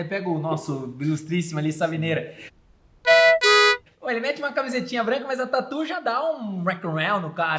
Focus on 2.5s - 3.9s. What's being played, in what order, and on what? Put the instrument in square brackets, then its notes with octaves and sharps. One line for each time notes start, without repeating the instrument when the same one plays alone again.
[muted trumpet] B4 [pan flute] E5
[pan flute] G#4 [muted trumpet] B4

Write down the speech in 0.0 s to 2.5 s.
Pega o nosso ilustríssimo ali, Savineira.